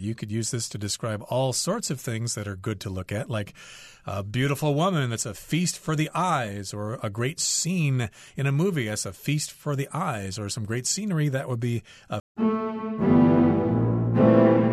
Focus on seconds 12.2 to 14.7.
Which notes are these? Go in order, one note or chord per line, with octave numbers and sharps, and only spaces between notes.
A3
G1 E3 G3 A3 B3
A#1
A#2 E3 G3 A3 C4